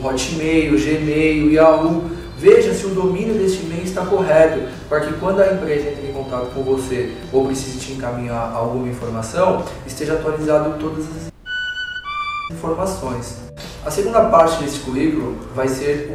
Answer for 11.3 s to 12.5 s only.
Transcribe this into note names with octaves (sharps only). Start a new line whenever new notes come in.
F#6
D6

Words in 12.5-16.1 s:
informações. A segunda parte desse currículo vai ser